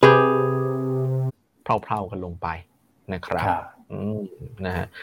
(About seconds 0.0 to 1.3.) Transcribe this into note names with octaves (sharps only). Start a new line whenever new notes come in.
C3 G4 G#4 B4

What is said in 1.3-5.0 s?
เพลาๆกันลงไปนะครับอืมนะฮะ